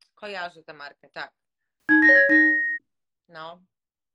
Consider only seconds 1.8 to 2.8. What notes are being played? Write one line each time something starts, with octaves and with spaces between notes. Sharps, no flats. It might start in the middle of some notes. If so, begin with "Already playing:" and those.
D#4 G#6
A#6
C#5
G#6
D#4 A#6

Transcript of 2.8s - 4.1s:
No.